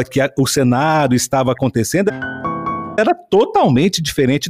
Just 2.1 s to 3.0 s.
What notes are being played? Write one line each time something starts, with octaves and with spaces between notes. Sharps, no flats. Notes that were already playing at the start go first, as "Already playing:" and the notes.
Already playing: C3 G6
F#6
E3 C#6
C#6